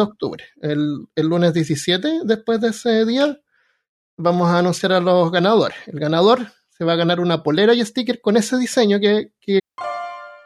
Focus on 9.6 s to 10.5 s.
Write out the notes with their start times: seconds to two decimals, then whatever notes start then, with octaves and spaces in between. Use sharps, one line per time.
9.78 C6
9.81 F5
9.84 D5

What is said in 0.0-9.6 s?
de octubre. El, el lunes 17, después de ese día, vamos a anunciar a los ganadores. El ganador se va a ganar una polera y sticker con ese diseño que, que